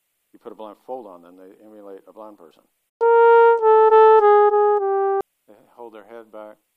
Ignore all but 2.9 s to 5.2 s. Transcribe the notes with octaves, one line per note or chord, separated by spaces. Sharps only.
A#4
A4
A4
G#4
G#4
G4